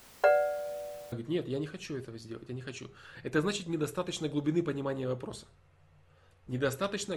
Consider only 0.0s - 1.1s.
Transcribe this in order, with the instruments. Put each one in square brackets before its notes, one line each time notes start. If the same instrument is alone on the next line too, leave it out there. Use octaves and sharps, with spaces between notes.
[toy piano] B4 D5 F#5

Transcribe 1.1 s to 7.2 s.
говорит, нет, я не хочу этого сделать, я не хочу. Это значит недостаточно глубины понимания вопроса. Недостаточно